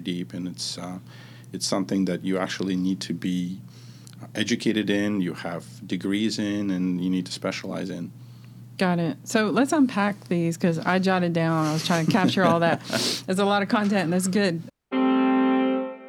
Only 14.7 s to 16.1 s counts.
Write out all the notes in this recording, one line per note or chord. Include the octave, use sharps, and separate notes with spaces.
G3 A3 C4